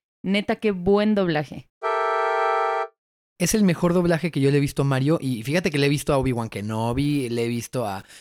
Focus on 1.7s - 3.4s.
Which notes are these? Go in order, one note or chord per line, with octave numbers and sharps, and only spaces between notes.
G4 A4 A#4 E5 G5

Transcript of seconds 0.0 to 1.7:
Neta, qué buen doblaje.